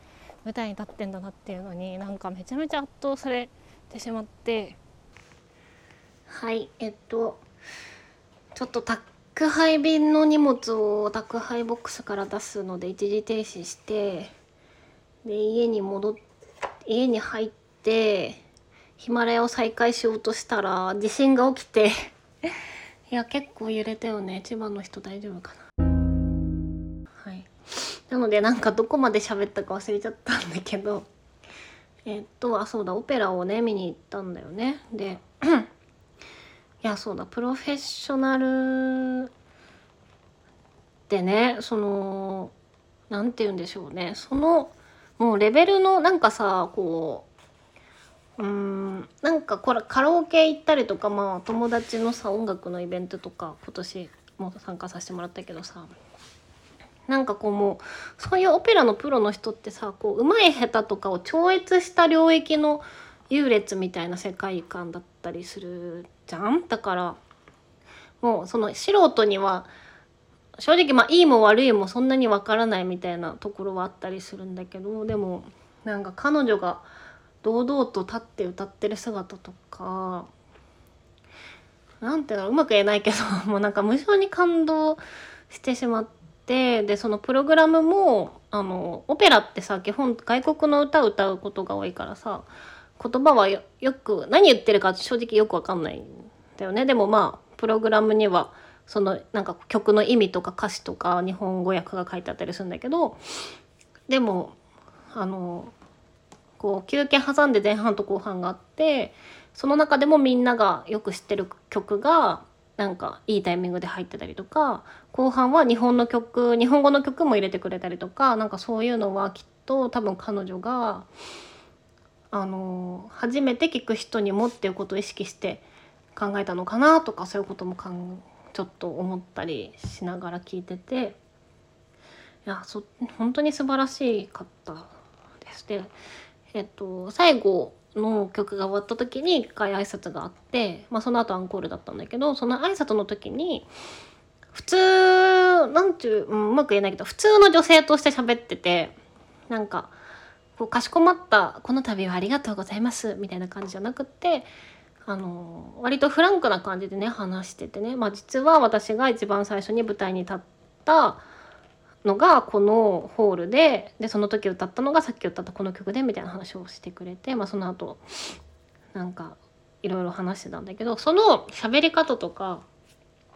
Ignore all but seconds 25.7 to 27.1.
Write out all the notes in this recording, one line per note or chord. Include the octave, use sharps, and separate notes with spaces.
G#1 E2 E3 C4 D#4